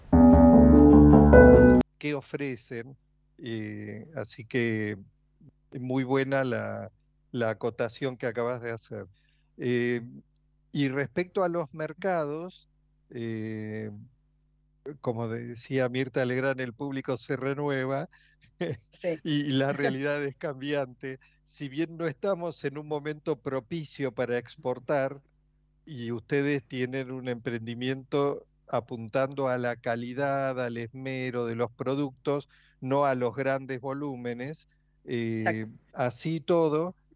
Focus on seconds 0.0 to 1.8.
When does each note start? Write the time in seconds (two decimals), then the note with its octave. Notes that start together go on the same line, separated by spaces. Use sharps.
0.13 E2
0.33 E2
0.53 D2
0.72 D3
0.92 D2
1.13 D2
1.33 B1 B4
1.53 B2